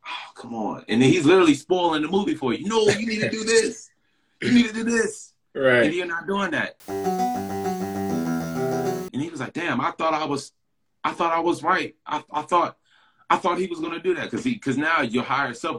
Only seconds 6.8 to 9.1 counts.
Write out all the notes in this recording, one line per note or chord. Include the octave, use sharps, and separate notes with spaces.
G2
F#3
B3
G2
G2
F#3
G2
G2
E2
E2
E2
C3
E2
F#3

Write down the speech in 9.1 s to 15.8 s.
And he was like, damn, I thought I was, I thought I was right. I, I thought, I thought he was going to do that because he, because now your higher self